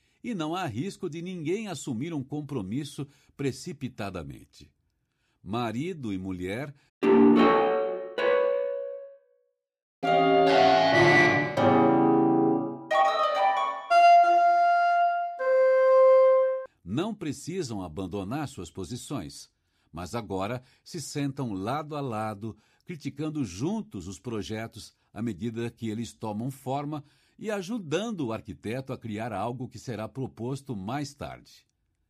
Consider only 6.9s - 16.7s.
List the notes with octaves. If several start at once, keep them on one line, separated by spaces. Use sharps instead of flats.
A#3 D4 G4
F#4 A4 C#5 D#5
B4 C#5
E3 C4 C#4 G4 C#5 D#5 F5
C#5 E5 F#5 G#5 F#6
B1 D3 F4 F#4 D5 B6
E2 C#3 G3
D#5 G5 A#5 C#6
D#5 D#6 E6
D5 D#5
D5 G5 A5 B5
C#6
F5
F5
C5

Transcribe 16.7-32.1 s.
não precisam abandonar suas posições, mas agora se sentam lado a lado, criticando juntos os projetos à medida que eles tomam forma e ajudando o arquiteto a criar algo que será proposto mais tarde.